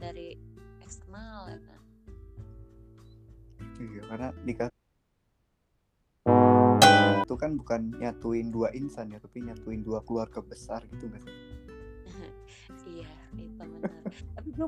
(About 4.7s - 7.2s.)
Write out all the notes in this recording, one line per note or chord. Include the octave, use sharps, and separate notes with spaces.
G#2 B2
G2 B4 G5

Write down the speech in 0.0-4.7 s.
dari eksternal ya kan iya karena nikah